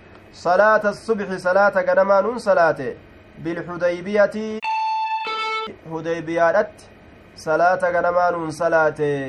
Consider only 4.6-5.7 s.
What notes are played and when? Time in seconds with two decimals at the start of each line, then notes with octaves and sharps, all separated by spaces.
4.64 A5
5.27 A4